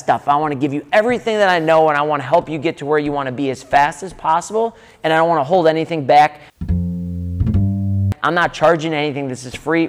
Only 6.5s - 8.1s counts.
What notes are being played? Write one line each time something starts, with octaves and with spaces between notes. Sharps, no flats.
E2
F2
A#2
A2
G2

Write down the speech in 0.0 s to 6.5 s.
stuff. I want to give you everything that I know and I want to help you get to where you want to be as fast as possible. And I don't want to hold anything back.